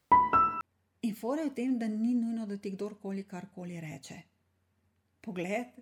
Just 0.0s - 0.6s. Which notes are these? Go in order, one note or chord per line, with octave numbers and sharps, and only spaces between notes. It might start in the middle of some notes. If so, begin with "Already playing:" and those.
B5
E6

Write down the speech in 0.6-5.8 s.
in fore je v tem, da ni nujno, da ti kdorkoli karkoli reče. Pogled